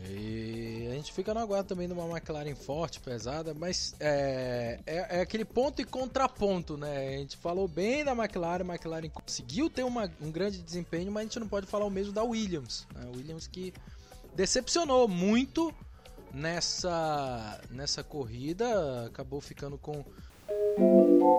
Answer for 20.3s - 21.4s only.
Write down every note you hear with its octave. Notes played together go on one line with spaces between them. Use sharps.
G#4 D#5
G3 B3 F4 C5 E5
D4 F4 B4
C5 F#5 A5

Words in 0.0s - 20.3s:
E a gente fica no aguardo também de uma McLaren forte, pesada, mas é, é, é, aquele ponto e contraponto, né? A gente falou bem da McLaren, a McLaren conseguiu ter uma, um grande desempenho, mas a gente não pode falar o mesmo da Williams. Né? Williams que decepcionou muito nessa, nessa corrida, acabou ficando com